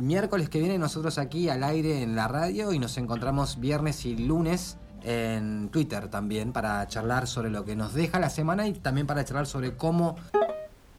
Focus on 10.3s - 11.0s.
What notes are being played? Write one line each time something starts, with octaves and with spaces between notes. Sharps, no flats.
G#4
E5
D#5